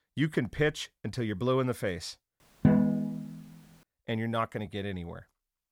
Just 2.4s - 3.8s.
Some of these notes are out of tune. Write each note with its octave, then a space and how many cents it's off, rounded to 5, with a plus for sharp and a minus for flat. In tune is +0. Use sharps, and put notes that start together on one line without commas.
E3 -45 G#3 +0 B3 +0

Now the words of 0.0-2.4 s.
you can pitch until you're blue in the face